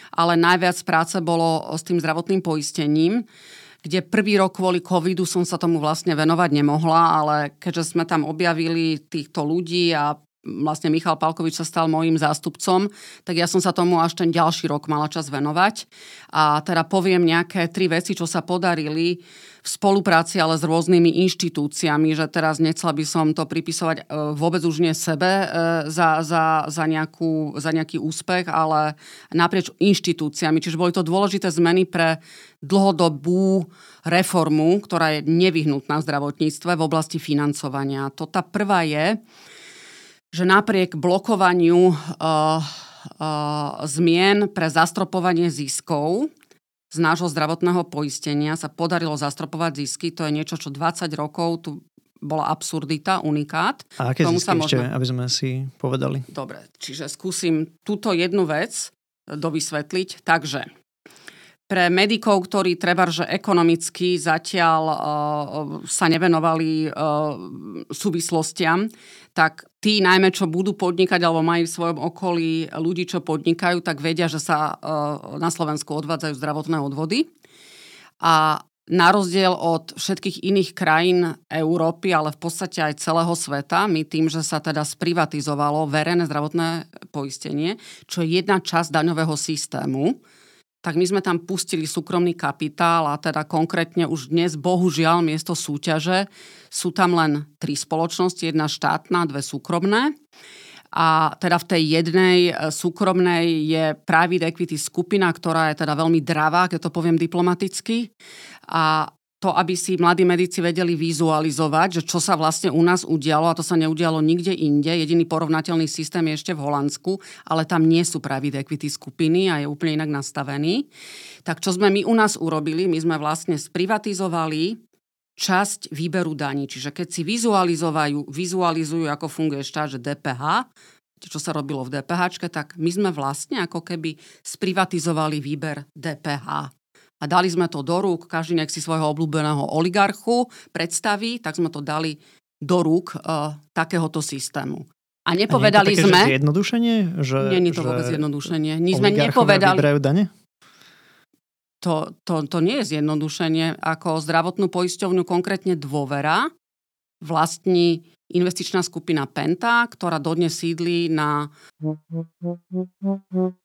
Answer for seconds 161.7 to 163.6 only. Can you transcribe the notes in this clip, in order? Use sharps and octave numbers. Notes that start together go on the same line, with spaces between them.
D#3
E3
F3
F#3
G3
F#3